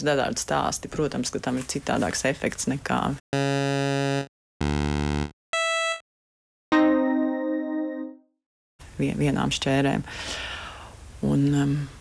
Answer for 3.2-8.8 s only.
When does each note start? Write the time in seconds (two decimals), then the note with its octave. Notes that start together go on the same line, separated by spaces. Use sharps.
3.33 C#3
4.61 D2
5.53 E5
6.72 C4 D#4 C5 A#6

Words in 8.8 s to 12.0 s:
vienām šķērēm. Un, um,